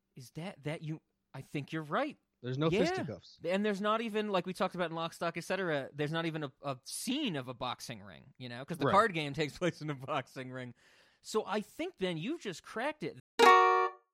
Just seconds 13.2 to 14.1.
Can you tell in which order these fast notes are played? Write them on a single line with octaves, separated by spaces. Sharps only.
A#4 G#4 F#4 D5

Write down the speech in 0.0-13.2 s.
is that that you i think you're right There's no Yeah. fisticuffs. And there's not even like we talked about in Lock, Stock, etc. There's not even a, a scene of a boxing ring, you know, because the Right. card game takes place in a boxing ring. So I think then you've just cracked it.